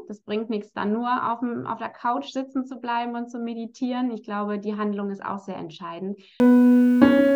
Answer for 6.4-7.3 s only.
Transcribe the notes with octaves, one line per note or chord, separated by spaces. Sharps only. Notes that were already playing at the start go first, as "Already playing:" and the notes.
Already playing: B3
C#4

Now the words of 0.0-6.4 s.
Das bringt nichts, dann nur auf, dem, auf der Couch sitzen zu bleiben und zu meditieren. Ich glaube, die Handlung ist auch sehr entscheidend.